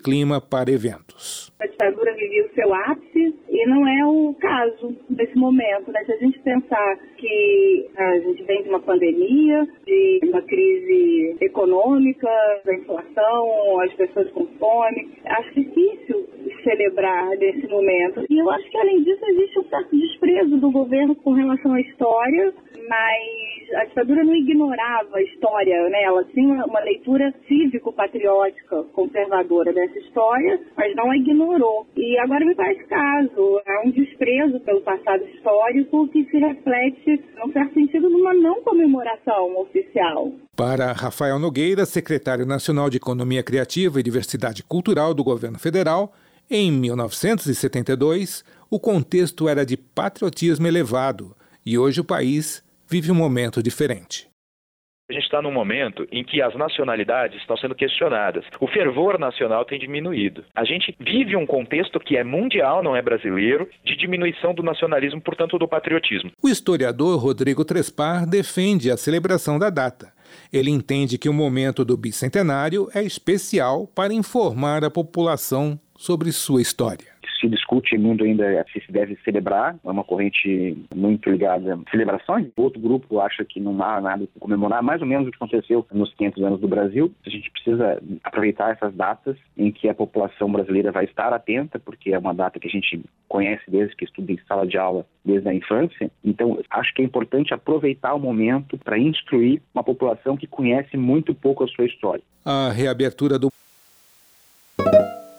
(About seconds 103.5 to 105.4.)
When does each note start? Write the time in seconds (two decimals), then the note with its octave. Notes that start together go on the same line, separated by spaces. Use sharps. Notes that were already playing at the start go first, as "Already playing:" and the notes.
104.79 C#5
104.86 E5
104.93 D#5
104.99 F5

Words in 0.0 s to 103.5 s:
clima para eventos. A ditadura vivia o seu ápice e não é o caso nesse momento. Né? Se a gente pensar que a gente vem de uma pandemia, de uma crise econômica, da inflação, as pessoas com fome, acho difícil celebrar nesse momento. E eu acho que, além disso, existe um certo desprezo do governo com relação à história, mas a ditadura não ignorava a história, né? Ela tinha uma leitura cívico-patriótica conservadora dessa história, mas não a ignorou. E agora me faz caso, há um desprezo pelo passado histórico que se reflete, num certo sentido, numa não comemoração oficial. Para Rafael Nogueira, secretário nacional de Economia Criativa e Diversidade Cultural do governo federal, em 1972, o contexto era de patriotismo elevado e hoje o país vive um momento diferente. A gente está num momento em que as nacionalidades estão sendo questionadas. O fervor nacional tem diminuído. A gente vive um contexto que é mundial, não é brasileiro, de diminuição do nacionalismo, portanto, do patriotismo. O historiador Rodrigo Trespar defende a celebração da data. Ele entende que o momento do bicentenário é especial para informar a população sobre sua história se discute muito ainda se se deve celebrar, é uma corrente muito ligada a celebrações. Outro grupo acha que não há nada para comemorar, mais ou menos o que aconteceu nos 500 anos do Brasil. A gente precisa aproveitar essas datas em que a população brasileira vai estar atenta, porque é uma data que a gente conhece desde que estuda em sala de aula, desde a infância. Então, acho que é importante aproveitar o momento para instruir uma população que conhece muito pouco a sua história. A reabertura do